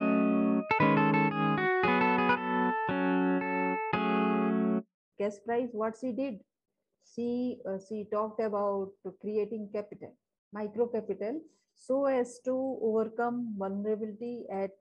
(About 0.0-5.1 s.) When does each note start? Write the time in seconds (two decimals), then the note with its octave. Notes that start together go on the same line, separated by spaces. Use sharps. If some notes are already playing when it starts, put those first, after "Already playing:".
Already playing: F#3 A3 C#4 D#5
0.71 A4
0.80 D#3 G#3 C#4 B4
0.97 A4
1.14 A4
1.31 G#4
1.58 F#4
1.83 F#3 B3 G#4
2.01 A4
2.18 G#4
2.29 B4
2.37 A4
2.89 F#3 C#4
3.41 A4
3.93 F#3 A3 C#4 G#4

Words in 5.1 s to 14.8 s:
cash prize, what she did, she, uh, she talked about creating capital micro capital so as to overcome vulnerability at